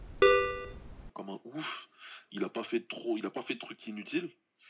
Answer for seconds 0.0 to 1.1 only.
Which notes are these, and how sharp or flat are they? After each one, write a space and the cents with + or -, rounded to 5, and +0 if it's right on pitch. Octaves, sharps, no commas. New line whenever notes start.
G4 +10 B4 +0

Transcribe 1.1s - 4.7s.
comme un ouf. Il a pas fait trop, il a pas fait de trucs inutiles